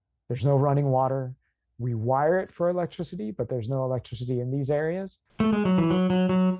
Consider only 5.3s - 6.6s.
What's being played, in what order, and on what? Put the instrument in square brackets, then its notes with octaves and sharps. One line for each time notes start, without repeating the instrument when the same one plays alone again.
[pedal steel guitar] A3
G#3
F#3
E3
F#3
F#3
F#3